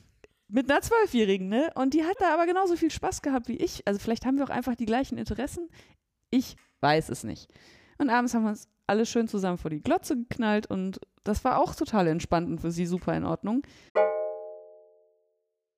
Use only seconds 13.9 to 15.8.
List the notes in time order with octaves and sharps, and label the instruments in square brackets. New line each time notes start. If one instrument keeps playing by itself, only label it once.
[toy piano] F#4 A4 C5 D#5 G5 G#5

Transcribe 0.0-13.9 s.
mit einer Zwölfjährigen, ne? Und die hat da aber genauso viel Spaß gehabt wie ich. Also vielleicht haben wir auch einfach die gleichen Interessen. Ich weiß es nicht. Und abends haben wir uns alle schön zusammen vor die Glotze geknallt und das war auch total entspannt und für sie super in Ordnung.